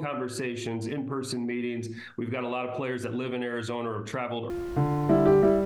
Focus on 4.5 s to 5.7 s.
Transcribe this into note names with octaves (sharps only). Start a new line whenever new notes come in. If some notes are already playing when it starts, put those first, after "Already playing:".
Already playing: F4
D3
G3 E4
G4
G3 E4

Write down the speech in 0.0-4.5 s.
conversations, in person meetings. We've got a lot of players that live in Arizona or have traveled